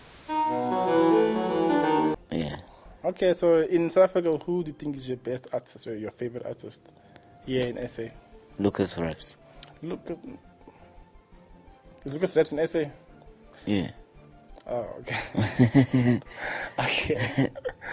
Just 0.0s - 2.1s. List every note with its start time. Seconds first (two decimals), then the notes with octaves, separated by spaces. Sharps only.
0.29 D#4
0.47 B2
0.71 F#3
0.86 E3
1.11 A3
1.35 F#3
1.49 E3
1.69 D4
1.83 D#3
1.96 D#2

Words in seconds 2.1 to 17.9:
yeah. Okay, so in South Africa, who do you think is your best artist or your favorite artist here in SA? Lucasraps. Look, is Lucasraps in SA? Yeah. Oh, okay. okay.